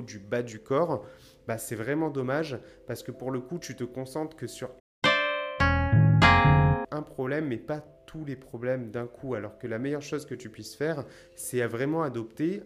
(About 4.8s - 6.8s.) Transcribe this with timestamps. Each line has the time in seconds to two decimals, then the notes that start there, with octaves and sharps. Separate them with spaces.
5.04 C5 D5 E5
5.60 E1 C#4
5.92 A2 D#3
6.22 F1 A#3 C4 G#4
6.44 F1 A#1 D3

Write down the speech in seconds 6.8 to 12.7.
un problème, mais pas les problèmes d'un coup, alors que la meilleure chose que tu puisses faire, c'est à vraiment adopter